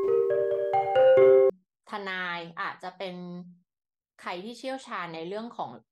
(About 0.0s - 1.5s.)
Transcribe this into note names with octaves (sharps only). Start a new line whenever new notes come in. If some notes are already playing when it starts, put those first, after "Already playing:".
Already playing: G4
A#4
D5
D5
G5
C5
G4